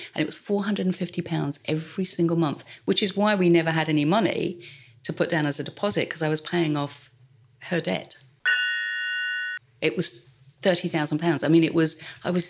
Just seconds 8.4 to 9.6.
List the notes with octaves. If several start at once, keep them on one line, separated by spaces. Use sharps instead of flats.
F#6 A6 A#6 F7